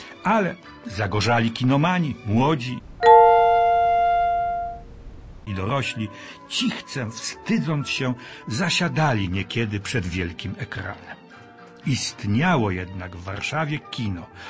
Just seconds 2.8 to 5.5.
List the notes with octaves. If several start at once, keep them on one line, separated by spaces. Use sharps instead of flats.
A#4 F5 A5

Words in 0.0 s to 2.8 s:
ale zagorzali kinomani, młodzi